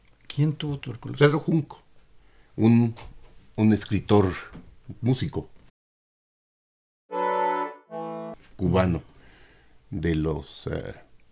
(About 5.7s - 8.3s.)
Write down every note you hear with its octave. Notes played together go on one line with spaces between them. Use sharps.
F#3 D4 A4 B4
E3 A3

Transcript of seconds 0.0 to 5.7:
¿Quién tuvo tuberculosis? Pedro Junco un, un escritor, músico